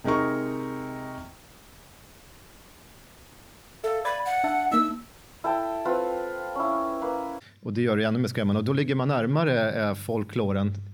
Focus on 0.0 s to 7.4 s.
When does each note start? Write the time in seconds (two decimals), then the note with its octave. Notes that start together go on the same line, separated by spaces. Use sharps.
0.04 C3 G#3 D#4 A#4 C#6
3.84 A4 E5 F5
4.05 D5 B5 G#6 A6
4.26 F#5
4.44 D4 E5 A5
4.72 A#3 D#4 E6
5.44 E4 A4 G5 A5
5.85 C4 F4 B4
6.55 C#4 E4
7.02 A#3 B4